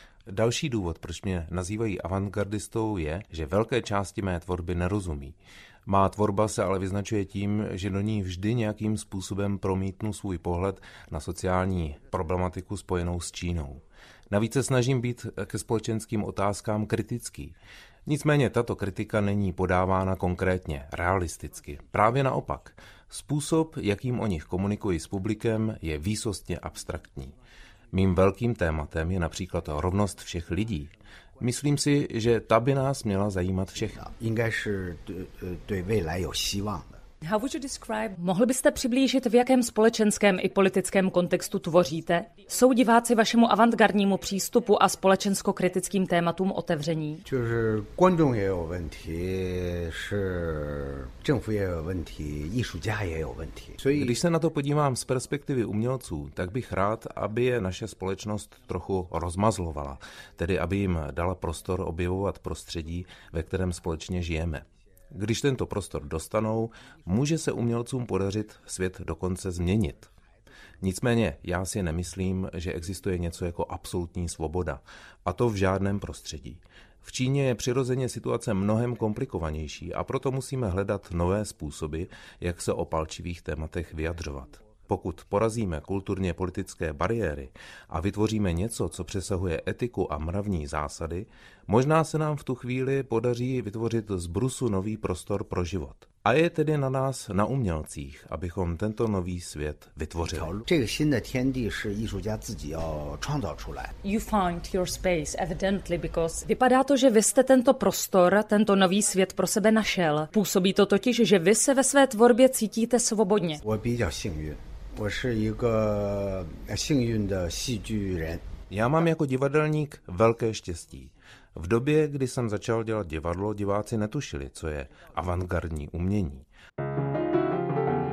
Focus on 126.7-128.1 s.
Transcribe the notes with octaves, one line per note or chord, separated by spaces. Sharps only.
C#2
C#3
C#3 D#4 F4
C#3 E4 F#4
F3 F4 G4
C#3
G4 A4
E2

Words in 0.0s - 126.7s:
Další důvod, proč mě nazývají avantgardistou, je, že velké části mé tvorby nerozumí. Má tvorba se ale vyznačuje tím, že do ní vždy nějakým způsobem promítnu svůj pohled na sociální problematiku spojenou s Čínou. Navíc se snažím být ke společenským otázkám kritický. Nicméně tato kritika není podávána konkrétně, realisticky. Právě naopak. Způsob, jakým o nich komunikuji s publikem, je výsostně abstraktní. Mým velkým tématem je například rovnost všech lidí. Myslím si, že ta by nás měla zajímat všechny. How would you describe... Mohl byste přiblížit, v jakém společenském i politickém kontextu tvoříte? Jsou diváci vašemu avantgardnímu přístupu a společensko-kritickým tématům otevření? Když se na to podívám z perspektivy umělců, tak bych rád, aby je naše společnost trochu rozmazlovala, tedy aby jim dala prostor objevovat prostředí, ve kterém společně žijeme. Když tento prostor dostanou, může se umělcům podařit svět dokonce změnit. Nicméně já si nemyslím, že existuje něco jako absolutní svoboda, a to v žádném prostředí. V Číně je přirozeně situace mnohem komplikovanější a proto musíme hledat nové způsoby, jak se o palčivých tématech vyjadřovat. Pokud porazíme kulturně politické bariéry a vytvoříme něco, co přesahuje etiku a mravní zásady, možná se nám v tu chvíli podaří vytvořit z brusu nový prostor pro život. A je tedy na nás, na umělcích, abychom tento nový svět vytvořili. You find your space evidently because vypadá to, že vy jste tento prostor, tento nový svět pro sebe našel. Působí to totiž, že vy se ve své tvorbě cítíte svobodně. 我是一个幸运的戏剧人。Já mám jako divadelník velké štěstí. V době, kdy jsem začal dělat divadlo, diváci netušili, co je avantgardní umění.